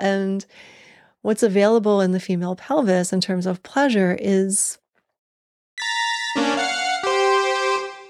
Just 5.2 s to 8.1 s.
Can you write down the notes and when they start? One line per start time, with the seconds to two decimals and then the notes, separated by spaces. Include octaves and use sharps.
5.78 A#5 A6 B6
6.36 A#3 C#4 D4
6.57 F5 F#5 F6
7.03 G4 C5